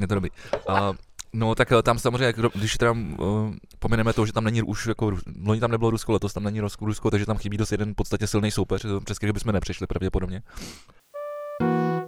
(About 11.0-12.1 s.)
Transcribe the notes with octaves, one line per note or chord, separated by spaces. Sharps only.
D5
E3 A#3 F#4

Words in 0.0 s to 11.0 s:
je to dobrý. Uh, No tak eh, tam samozřejmě, když teda uh, pomineme to, že tam není už jako, loni tam nebylo Rusko, letos tam není Rusko, Rusko takže tam chybí dost jeden v podstatě silný soupeř, eh, přes který bychom nepřišli pravděpodobně.